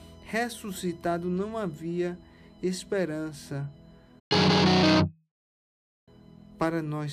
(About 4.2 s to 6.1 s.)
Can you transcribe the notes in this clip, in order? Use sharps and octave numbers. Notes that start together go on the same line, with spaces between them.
F#2 D#3 F#3 G#4
G#4
F#4
D#4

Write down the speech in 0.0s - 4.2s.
ressuscitado, não havia esperança